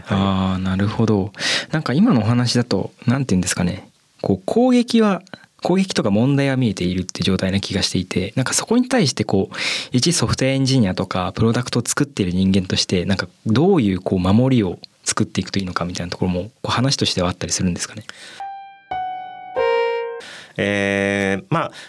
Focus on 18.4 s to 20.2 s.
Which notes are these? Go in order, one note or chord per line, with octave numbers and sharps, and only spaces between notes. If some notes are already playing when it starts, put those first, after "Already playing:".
Already playing: G5
F#5
A#4 C5